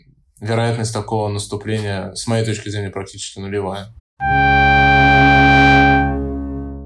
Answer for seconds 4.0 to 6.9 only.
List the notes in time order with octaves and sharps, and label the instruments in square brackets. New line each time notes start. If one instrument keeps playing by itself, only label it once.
[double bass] C#2 C#3 [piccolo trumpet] G5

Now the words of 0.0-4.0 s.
вероятность такого наступления, с моей точки зрения, практически нулевая.